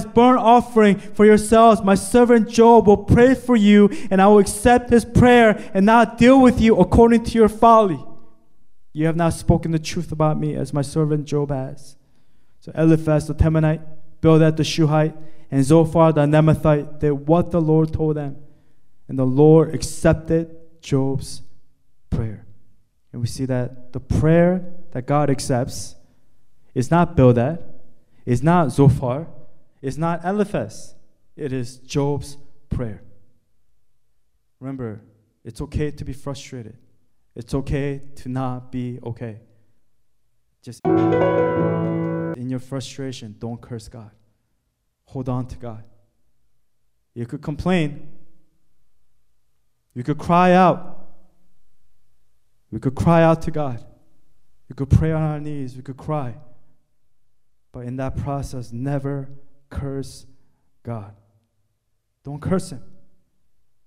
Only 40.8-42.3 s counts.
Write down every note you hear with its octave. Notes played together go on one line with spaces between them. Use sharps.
A2 E3 F#4
B4
C#5
B4
A2 E3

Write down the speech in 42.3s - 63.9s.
in your frustration, don't curse God. Hold on to God. You could complain. You could cry out. We could cry out to God. We could pray on our knees. We could cry. But in that process, never curse God. Don't curse Him.